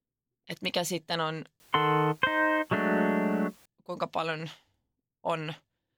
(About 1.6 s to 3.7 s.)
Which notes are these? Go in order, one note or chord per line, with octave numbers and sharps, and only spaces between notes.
D#3 A4 F#5 C6
D#4 C5
F#3 G#3 A3 D4 F#4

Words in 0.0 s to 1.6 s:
Että mikä sitten on,